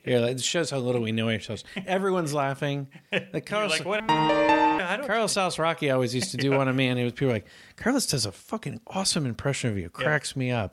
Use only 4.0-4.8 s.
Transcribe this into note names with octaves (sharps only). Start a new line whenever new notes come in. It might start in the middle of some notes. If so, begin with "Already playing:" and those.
Already playing: A3
D#3 A#5
D5
D#4 A5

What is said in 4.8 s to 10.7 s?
I don't- Carlos Salsrocki always used to do one of me, and it was people like, Carlos does a fucking awesome impression of you. Cracks me up.